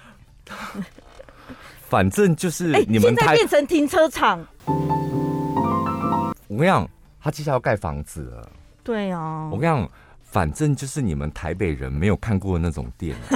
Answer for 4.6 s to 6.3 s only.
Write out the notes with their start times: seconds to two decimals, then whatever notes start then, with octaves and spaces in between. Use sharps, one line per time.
4.67 E2 D3 G3 C4 A5
4.89 A5
5.12 E2 D3 G3 C4
5.56 G2 E3 A3 C4 A#5
5.64 D6
5.71 C6
5.86 E6
6.01 G2 E3 A3 C4 D6
6.12 A#5